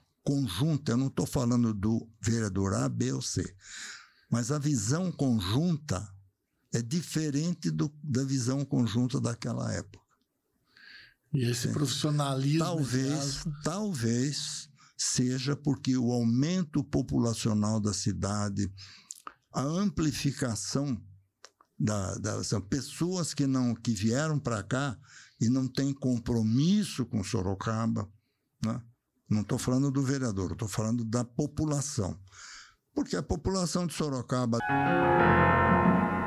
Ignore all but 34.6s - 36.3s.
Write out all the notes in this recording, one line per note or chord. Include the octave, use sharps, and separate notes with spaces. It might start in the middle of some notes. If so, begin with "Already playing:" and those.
Already playing: F#5 G#5
C#3
F3
E1
F1
F3
F3
F#2
F#2